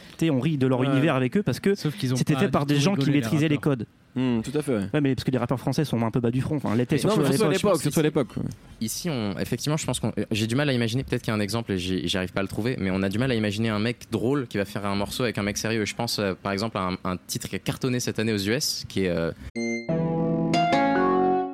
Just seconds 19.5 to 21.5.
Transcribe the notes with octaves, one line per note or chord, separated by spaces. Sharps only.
A#2 C7
G1 E3
F1
F5
A1 C#4
F#1 F#4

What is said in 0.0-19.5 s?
Tu sais, on rit de leur Ouais. univers avec eux parce que c'était fait par des gens qui maîtrisaient les codes. Hum, tout à fait. ouais. Ouais, mais parce que les rappeurs français sont un peu bas du front. Enfin, Non, surtout à l'époque. surtout à ici. l'époque. Ici, on, effectivement, je pense qu'on, j'ai du mal à imaginer, peut-être qu'il y a un exemple et j'y- j'arrive pas à le trouver, mais on a du mal à imaginer un mec drôle qui va faire un morceau avec un mec sérieux. Je pense, euh, par exemple, à un, un titre qui a cartonné cette année aux US, qui est euh,